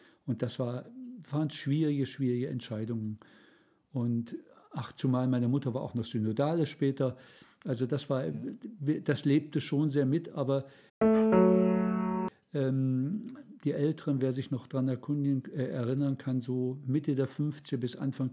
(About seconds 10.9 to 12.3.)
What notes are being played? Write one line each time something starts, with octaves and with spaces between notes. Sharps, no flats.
A3
F#3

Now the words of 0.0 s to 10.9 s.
Und das war waren schwierige, schwierige Entscheidungen. Und ach, zumal meine Mutter war auch noch Synodale später. Also das war, das lebte schon sehr mit, aber